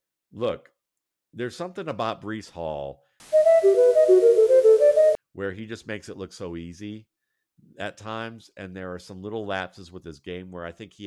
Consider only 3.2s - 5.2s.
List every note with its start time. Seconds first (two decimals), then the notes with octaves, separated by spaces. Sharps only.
3.33 D#5
3.45 E5
3.63 G4
3.76 B4
3.95 D#5
4.08 F#4
4.22 A#4
4.36 A4
4.49 C5
4.63 A4
4.80 D5
4.96 D#5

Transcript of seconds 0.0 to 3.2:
look, there's something about Breece Hall